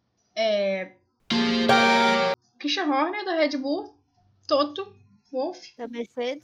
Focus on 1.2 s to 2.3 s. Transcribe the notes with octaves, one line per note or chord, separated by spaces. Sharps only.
A#3 F4 G4 G#4 C5
A#4 C#5 G5 A#5 D6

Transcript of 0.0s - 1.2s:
é,